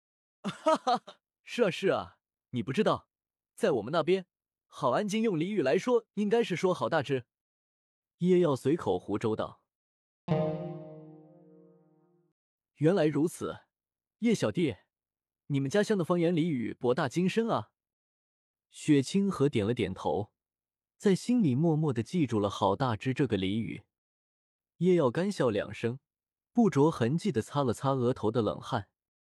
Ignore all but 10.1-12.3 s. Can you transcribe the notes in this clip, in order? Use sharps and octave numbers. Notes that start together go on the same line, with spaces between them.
D#3 F3